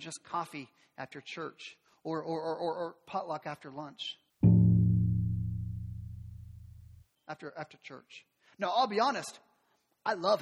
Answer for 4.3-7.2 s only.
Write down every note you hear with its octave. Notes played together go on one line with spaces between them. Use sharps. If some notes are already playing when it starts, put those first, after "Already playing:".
E1 A2 F3 D4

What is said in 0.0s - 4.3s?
just coffee after church or, or, or, or, potluck after lunch,